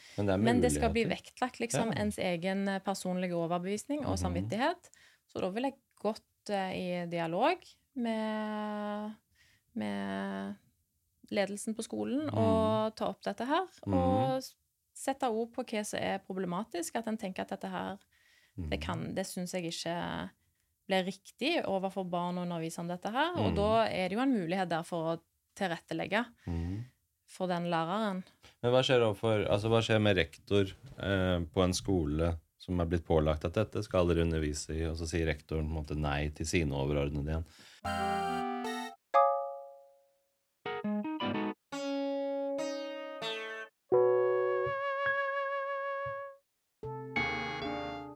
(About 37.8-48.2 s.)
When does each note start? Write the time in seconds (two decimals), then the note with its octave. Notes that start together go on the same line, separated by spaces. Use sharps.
37.85 F2 G#3 F5 G5 E6 F6 G6
37.99 G4
38.28 B3
38.65 A4 A#6
39.14 C#5 F5 G#5 D6 D#6
40.66 G#4 A#4 F#5
40.84 G#3
41.04 D#4
41.20 G#2 G3 B3 F4 D5 B5
41.34 G#3 B3 D#4 F#4 A4
41.72 C#4
42.58 D#4
43.22 A3
43.92 F#4 B4 C#5
45.06 G#6
46.83 C3 A4
47.16 D#2 G#4 C#7
47.62 D4 G#4 F5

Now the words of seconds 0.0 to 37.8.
Men det Men det skal bli vektlagt, liksom. Mhm. ens egen eh, personlige overbevisning og samvittighet. Så da vil jeg gått eh, i dialog med, med ledelsen på skolen mm. og ta opp dette her. Og sette ord på hva som er problematisk. At en tenker at dette her Mhm. Det, kan- det syns jeg ikke blir riktig overfor barn å undervise om dette her. Og da er det jo en mulighet der for å tilrettelegge Mhm. for den læreren. Men hva skjer, overfor, altså hva skjer med rektor eh, på en skole som er blitt pålagt at dette skal dere undervise i, og så sier rektoren på en måte nei til sine overordnede igjen?